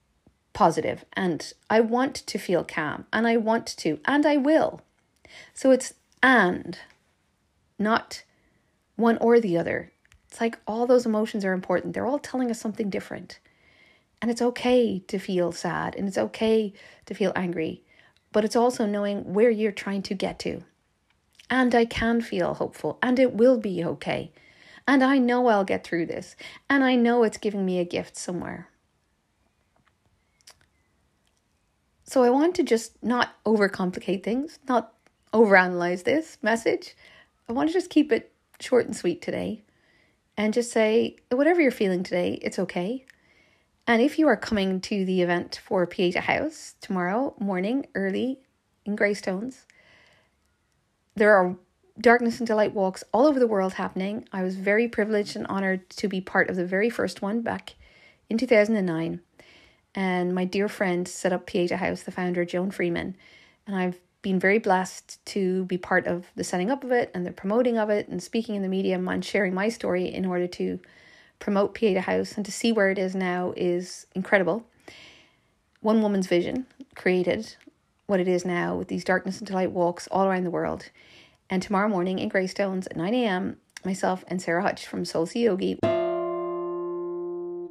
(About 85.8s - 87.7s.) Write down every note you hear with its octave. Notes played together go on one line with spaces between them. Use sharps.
F3 F4 D5 E5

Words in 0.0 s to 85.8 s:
positive and I want to feel calm and I want to and I will. So it's and, not one or the other. It's like all those emotions are important. They're all telling us something different. And it's okay to feel sad and it's okay to feel angry, but it's also knowing where you're trying to get to. And I can feel hopeful and it will be okay. And I know I'll get through this. And I know it's giving me a gift somewhere. So I want to just not overcomplicate things, not overanalyze this message. I want to just keep it short and sweet today and just say whatever you're feeling today, it's okay. And if you are coming to the event for Pieta House tomorrow morning, early in Greystones, there are darkness and delight walks all over the world happening. I was very privileged and honored to be part of the very first one back in 2009 and my dear friend set up Pieta House, the founder, Joan Freeman. And I've been very blessed to be part of the setting up of it and the promoting of it and speaking in the medium and sharing my story in order to promote Pieta House and to see where it is now is incredible. One woman's vision created what it is now with these darkness and delight walks all around the world. And tomorrow morning in Greystones at 9 a.m., myself and Sarah Hutch from Soul Yogi